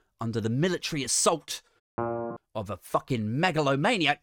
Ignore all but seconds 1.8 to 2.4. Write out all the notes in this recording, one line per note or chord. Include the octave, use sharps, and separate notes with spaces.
A#2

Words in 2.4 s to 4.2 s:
of a fucking megalomaniac.